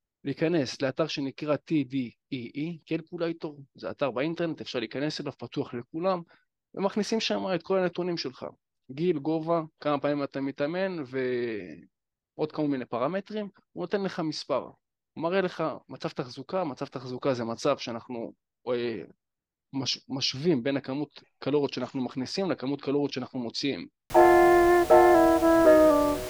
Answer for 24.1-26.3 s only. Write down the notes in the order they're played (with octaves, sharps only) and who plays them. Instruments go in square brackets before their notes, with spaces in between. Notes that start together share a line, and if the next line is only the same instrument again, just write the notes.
[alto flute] F4 [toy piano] A#4 D#5 F#5 A5
[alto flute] F4 [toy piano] A#4 D#5 F#5 A5
[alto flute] E4
E4
[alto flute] D#4 [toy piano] F#4 B4 D#5
[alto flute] D4